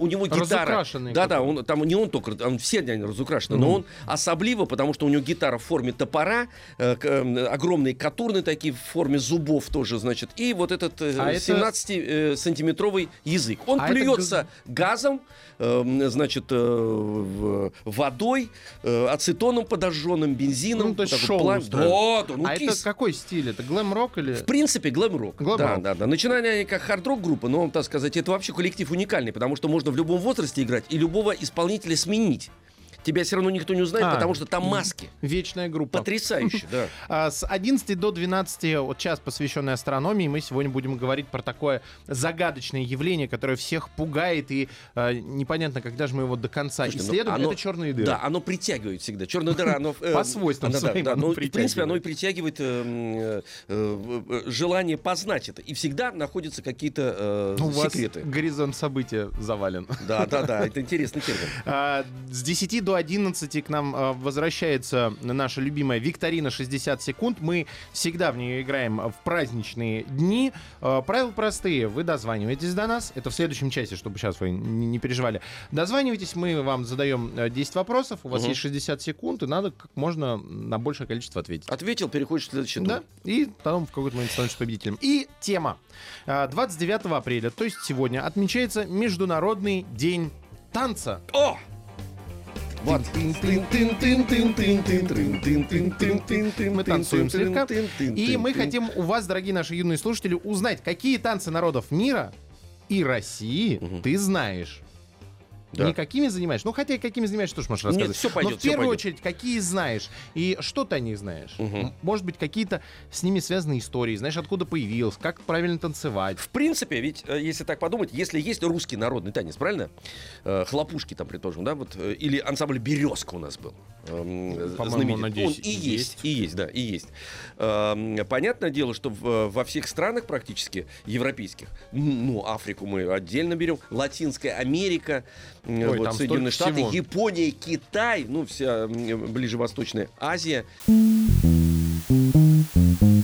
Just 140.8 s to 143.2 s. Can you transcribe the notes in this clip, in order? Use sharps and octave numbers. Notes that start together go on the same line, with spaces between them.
A3
F1
E2
C3
D#3
F2
G#2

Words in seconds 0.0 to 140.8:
У него гитара. разукрашенный Да, да, какой. он, там не он только, там все они разукрашены, но он особливо, потому что у него гитара в форме топора, огромные катурны такие в форме зубов тоже, значит, и вот этот э, А это- 17-сантиметровый язык. Он А плюется газом, значит, водой, э, ацетоном подожженным, бензином. Ну, то есть шоу устроит. Да, да, ну а Kiss. это какой стиль? Это глэм-рок или... В принципе, глэм-рок. Глэм-рок. Да, да, да. Начинали они как хард-рок группа, но, так сказать, это вообще коллектив уникальный, потому что можно в любом возрасте играть и любого исполнителя сменить. Тебя все равно никто не узнает, А, потому что там маски. Вечная группа. Потрясающе, да. А, С 11 до 12 вот час, посвященный астрономии, мы сегодня будем говорить про такое загадочное явление, которое всех пугает, и э, непонятно, когда же мы его до конца Слушайте, ну, исследуем. оно- Это черные дыры. Да, оно притягивает всегда. Черная дыра, оно... э, По свойствам она, да, своим да, оно ну, и, В принципе, оно и притягивает. э, э, желание познать это. И всегда находятся какие-то э, У вас секреты. горизонт события завален. Да, да, да, это интересный термин. А, С 10 до 11 к нам а, возвращается наша любимая викторина 60 секунд. Мы всегда в нее играем в праздничные дни. А, Правила простые. Вы дозваниваетесь до нас. Это в следующем часе, чтобы сейчас вы не переживали. Дозванивайтесь, мы вам задаем э, 10 вопросов. У вас Мгм. есть 60 секунд, и надо как можно на большее количество ответить. Ответил, переходишь в следующий тур. Да, и потом в какой-то момент становишься победителем. И тема. А, 29 апреля, то есть сегодня, отмечается Международный день танца. О! Вот. Мы танцуем слегка. И мы хотим у вас, дорогие наши юные слушатели, узнать, какие танцы народов мира и России ты знаешь. Да. Не какими занимаешься. Ну, хотя и какими занимаешься, тоже можешь Нет, рассказать. всё пойдет, Но в всё первую пойдет. очередь, какие знаешь. И что ты о них знаешь. М, Может быть, какие-то с ними связанные истории. Знаешь, откуда появился, как правильно танцевать. В принципе, ведь, э, если так подумать, если есть русский народный танец, правильно? Э, Хлопушки там, предположим, да, вот, э, или ансамбль «Березка» у нас был. Эм, знаменитый. надеюсь, Он и есть. есть, и есть, да, и есть. Эм, Понятное дело, что в- во всех странах практически европейских, ну, Африку мы отдельно берем, Латинская Америка, Ой, вот Соединенные Штаты, всего. Япония, Китай, ну, вся м, ближневосточная Азия,